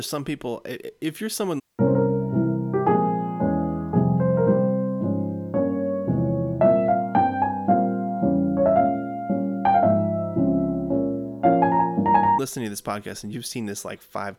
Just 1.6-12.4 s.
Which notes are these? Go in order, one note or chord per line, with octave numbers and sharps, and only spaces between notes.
C2 C3 G3 C#4 A#4
C5
A#4
C3 E3 G3
G4
A#2 F3 G#3 C4 G#4
E2 E3 G#3 C#4
F2 C3 G3 G#4
C5
A#4
C3 G3 C4 C5
G#2 F3 G#3 C#4
G2 G3 A#3 C#4 C#5
E2 C3 F3 G#3
A#2 G3 C4 E5
F5
G2 G3 C4 G5
G#5
A#2 G3 C4 F5
E2 C#3 G3 C#4
C#5
E5
A#2 G#3 C#4 F5
A#2 G3 C#4
G5
F5
G#2 F3 G#3 E5
C#2 C#3 F3 G#3 C4
A#2 G#3 C#4
A#2 F3 A#3 C#4 F5
G#5
A#5
G#5
G2 E3 A#3
A#5
G#5
A#5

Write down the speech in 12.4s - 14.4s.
listening to this podcast and you've seen this like five,